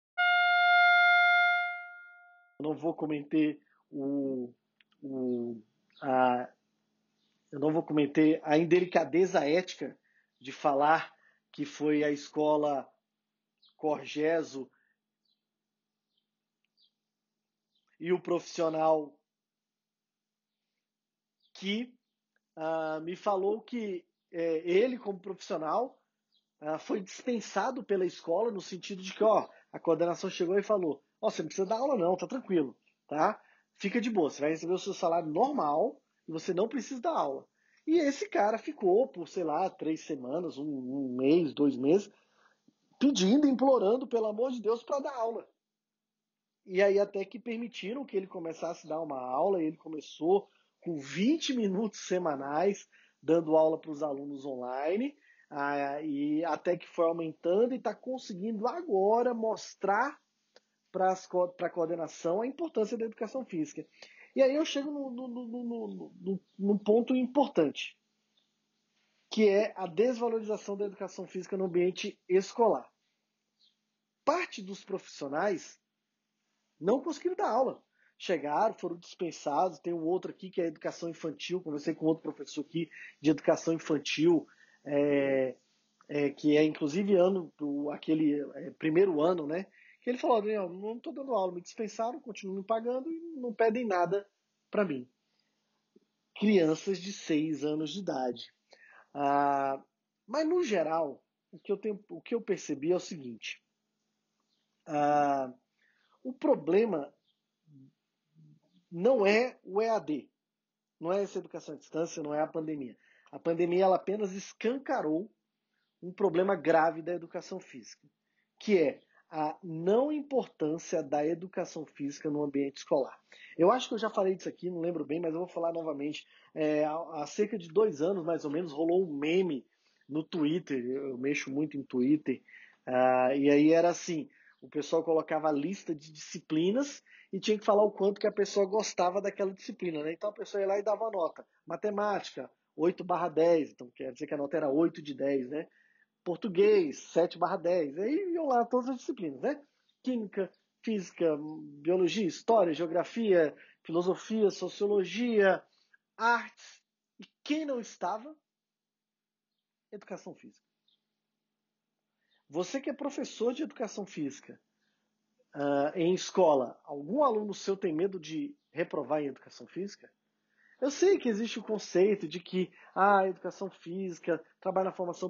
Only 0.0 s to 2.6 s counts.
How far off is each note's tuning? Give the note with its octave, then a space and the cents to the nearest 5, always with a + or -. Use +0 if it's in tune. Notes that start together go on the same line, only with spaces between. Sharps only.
F5 +20